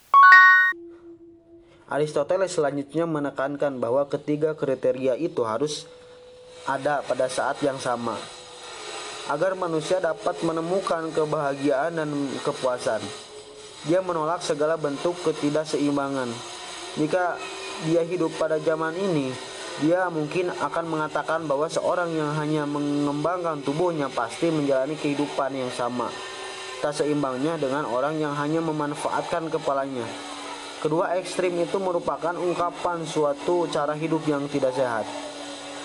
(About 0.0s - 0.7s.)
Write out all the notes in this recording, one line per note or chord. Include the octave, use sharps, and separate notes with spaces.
C#6
F#6
A#6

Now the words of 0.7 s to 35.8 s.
Aristoteles selanjutnya menekankan bahwa ketiga kriteria itu harus ada pada saat yang sama agar manusia dapat menemukan kebahagiaan dan kepuasan. Dia menolak segala bentuk ketidakseimbangan. Jika dia hidup pada zaman ini, dia mungkin akan mengatakan bahwa seorang yang hanya mengembangkan tubuhnya pasti menjalani kehidupan yang sama. Tak seimbangnya dengan orang yang hanya memanfaatkan kepalanya. Kedua ekstrim itu merupakan ungkapan suatu cara hidup yang tidak sehat.